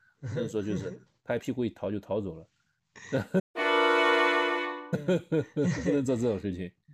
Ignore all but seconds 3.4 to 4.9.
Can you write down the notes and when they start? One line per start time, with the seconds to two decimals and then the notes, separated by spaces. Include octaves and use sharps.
3.56 D4 F4 F#4 A#4 B4 E5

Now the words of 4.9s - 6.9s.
不能做这种事情。